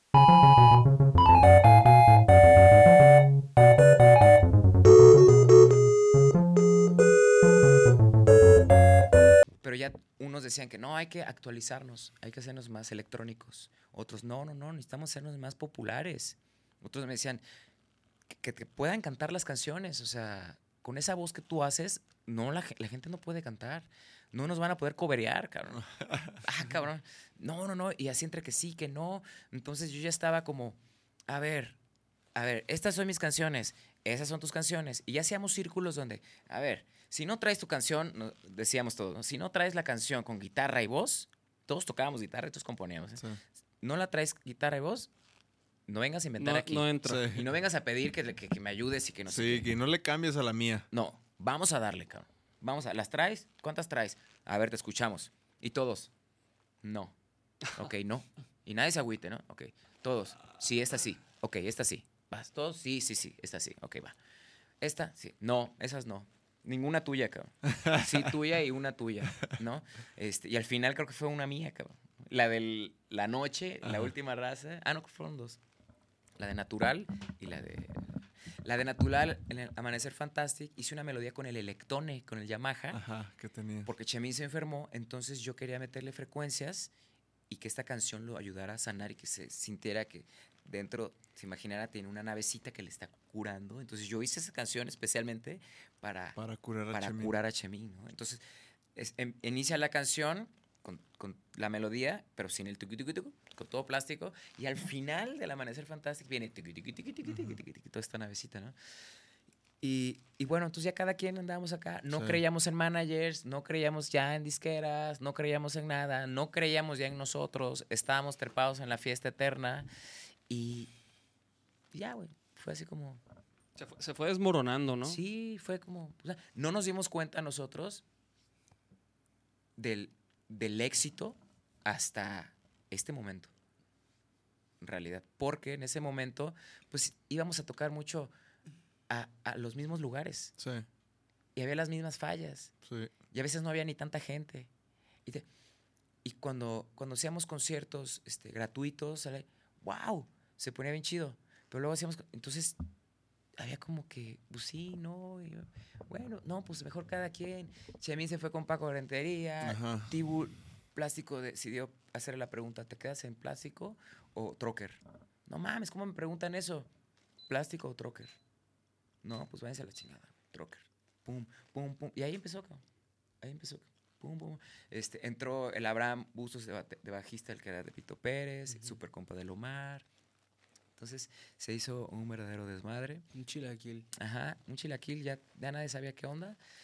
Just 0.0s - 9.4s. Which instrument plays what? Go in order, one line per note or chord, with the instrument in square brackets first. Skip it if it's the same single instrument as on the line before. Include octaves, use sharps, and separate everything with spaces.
[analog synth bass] C#3 [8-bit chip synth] G#5 B5
[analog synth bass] F3
C#3
B2
B2
C#3
C#3
[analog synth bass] F2 [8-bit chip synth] B5
[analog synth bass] F2 [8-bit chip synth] A5
[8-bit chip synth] G#5
[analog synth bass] F#2 [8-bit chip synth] D5 F#5
[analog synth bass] A2 [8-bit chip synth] F5 G#5
[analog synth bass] B2 [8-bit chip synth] F5 G#5
[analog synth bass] A2
[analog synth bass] F#2 [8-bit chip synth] D5 F#5
[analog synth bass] F2
F#2
G#2
F3
C#3
[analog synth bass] B2 [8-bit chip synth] D5 F#5
[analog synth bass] C#3 [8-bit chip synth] B4 D5
[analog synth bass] B2 [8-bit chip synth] D5 F#5
[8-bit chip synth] G#5
[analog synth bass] G#2 [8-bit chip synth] D5 F#5
[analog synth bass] F2
G#2
F#2
F#2
[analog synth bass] G#2 [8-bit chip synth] F#4 A4
[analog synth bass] B2
[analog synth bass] C#3 [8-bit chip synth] F#4
[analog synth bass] B2 [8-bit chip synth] G#4
[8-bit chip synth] F#4 A4
G#4
[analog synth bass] C#3
F3
[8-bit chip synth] G#4
G#4 B4
[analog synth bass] F3
C#3
B2
A2
A2
[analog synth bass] G#2 [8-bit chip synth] A4 C#5
[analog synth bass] F#2
F2
[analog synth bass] F#2 [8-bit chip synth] C#5 F5
[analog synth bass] F2 [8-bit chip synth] B4 D5